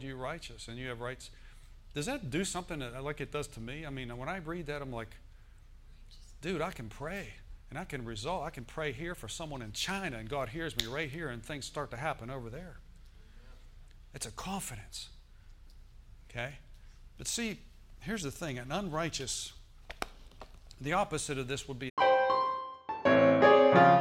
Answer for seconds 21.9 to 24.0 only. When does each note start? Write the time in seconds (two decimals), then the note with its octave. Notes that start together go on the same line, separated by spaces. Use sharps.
21.98 C5 G5 B5 C6
22.30 C6
22.89 A5
23.05 A1 C4 C#5
23.41 C4 G#4 C#5 D5
23.72 C#3 F3 F4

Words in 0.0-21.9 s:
you righteous, and you have rights. Does that do something like it does to me? I mean, when I read that, I'm like, dude, I can pray and I can resolve. I can pray here for someone in China, and God hears me right here, and things start to happen over there. It's a confidence. Okay? But see, here's the thing an unrighteous, the opposite of this would be